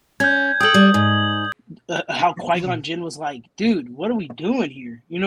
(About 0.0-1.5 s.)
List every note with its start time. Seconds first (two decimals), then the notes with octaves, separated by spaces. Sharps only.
0.20 C#4 G6 G#6
0.60 A4 G5 D#6 G6 F#7
0.74 G3
0.94 G#2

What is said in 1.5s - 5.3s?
uh, how Qui Gon Jinn was like, "Dude, what are we doing here?" You know